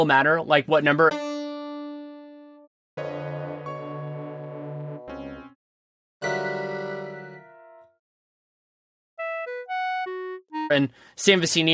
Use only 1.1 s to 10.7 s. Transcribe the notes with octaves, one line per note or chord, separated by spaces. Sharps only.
D4
F2 D3 B4 C#5 D#5
B2 C#5 C#6
C#2 C4 C#4
D3 F#3 G3 F4 A#4 E5 F#6 B6
E5
B4
F#5
F#4
D#4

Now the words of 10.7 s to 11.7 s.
And Sam Vecenie